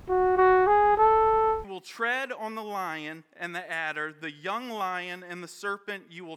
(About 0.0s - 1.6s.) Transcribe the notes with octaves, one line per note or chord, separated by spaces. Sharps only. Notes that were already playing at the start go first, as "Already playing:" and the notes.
F#4
F#4
G#4
A4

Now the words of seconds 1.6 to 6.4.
will tread on the lion and the adder, the young lion and the serpent you will